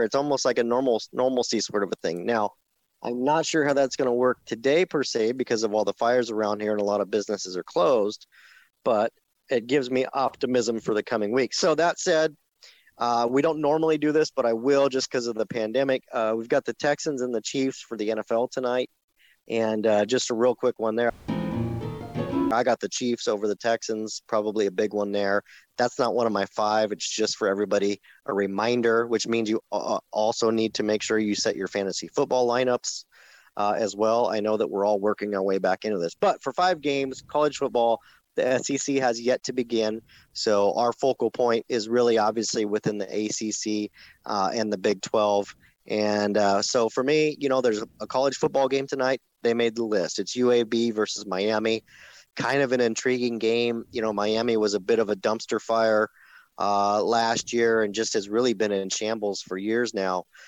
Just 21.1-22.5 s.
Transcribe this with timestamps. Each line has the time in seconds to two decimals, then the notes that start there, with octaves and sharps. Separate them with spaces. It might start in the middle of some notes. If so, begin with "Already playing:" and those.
21.28 E3 F3 G#3 A3 C4 D#4
21.51 F2 A#2
21.81 D#3 A4
22.01 F5
22.15 D#3 F3 B3 G#4 A4 C#5
22.29 F3 B3 C#4 E4 F4